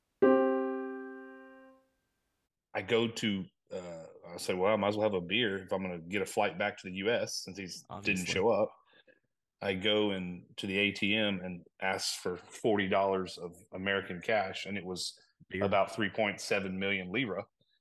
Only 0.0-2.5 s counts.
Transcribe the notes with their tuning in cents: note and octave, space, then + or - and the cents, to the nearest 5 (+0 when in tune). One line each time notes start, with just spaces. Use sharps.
C4 +15 G4 +0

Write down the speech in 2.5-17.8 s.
I go to uh, I said, well, I might as well have a beer if I'm going to get a flight back to the U.S. since he's Obviously. didn't show up. I go and to the ATM and ask for forty dollars of American cash, and it was beer about three point seven million lira.